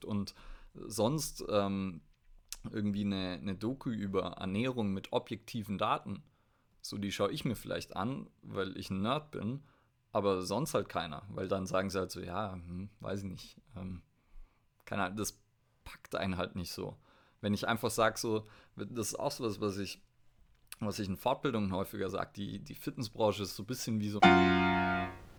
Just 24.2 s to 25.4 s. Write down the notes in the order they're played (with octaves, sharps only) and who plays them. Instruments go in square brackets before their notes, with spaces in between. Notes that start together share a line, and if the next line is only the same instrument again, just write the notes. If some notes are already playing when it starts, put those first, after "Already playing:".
[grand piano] F#2 F4 F#5